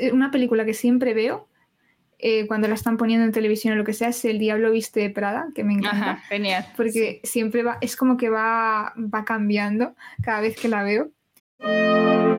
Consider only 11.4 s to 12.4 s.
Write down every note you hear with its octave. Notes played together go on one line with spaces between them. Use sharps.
F3 A3 C4 D#5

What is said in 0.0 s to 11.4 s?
Una película que siempre veo eh, cuando la están poniendo en televisión o lo que sea, es El Diablo Viste de Prada, que me encanta. genial. Porque siempre va, es como que va, va cambiando cada vez que la veo.